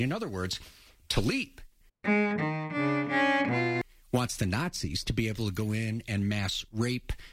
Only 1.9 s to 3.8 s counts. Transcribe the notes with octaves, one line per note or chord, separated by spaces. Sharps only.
G#3
D#3
C#3 D4
C#4 D4
B2 F4